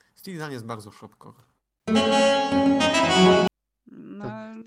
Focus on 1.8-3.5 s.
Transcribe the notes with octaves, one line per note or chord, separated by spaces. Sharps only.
A3
C4 C#4
C#4
C#4
C#4
C4 D#4
E4
E3
F#4
F#3
G#3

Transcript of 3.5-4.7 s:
No, Tak,